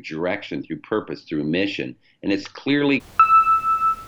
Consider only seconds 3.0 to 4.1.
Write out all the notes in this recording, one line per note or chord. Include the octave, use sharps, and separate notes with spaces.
E6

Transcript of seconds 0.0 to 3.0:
direction, through purpose, through mission, and it's clearly